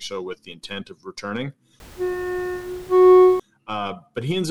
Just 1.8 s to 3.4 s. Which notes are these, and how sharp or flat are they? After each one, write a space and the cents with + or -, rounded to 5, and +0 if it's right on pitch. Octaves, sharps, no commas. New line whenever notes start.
F#4 -40
F#4 -10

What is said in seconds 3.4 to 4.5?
Uh, but he ends